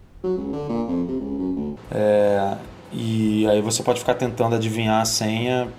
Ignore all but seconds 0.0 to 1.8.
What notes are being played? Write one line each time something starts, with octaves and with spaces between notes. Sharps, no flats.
F#3
C#2
D3
A#2
F2
C3
C#2
F#2
D2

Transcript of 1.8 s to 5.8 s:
é, e aí você pode ficar tentando adivinhar a senha.